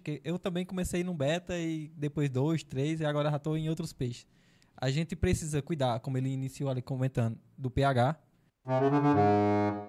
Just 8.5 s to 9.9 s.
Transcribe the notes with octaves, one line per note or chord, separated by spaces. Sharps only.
C3
C#3
D3
D3
G#2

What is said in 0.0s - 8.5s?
que eu também comecei no beta e depois dois, três e agora já estou em outros peixes. A gente precisa cuidar, como ele iniciou ali comentando, do pH,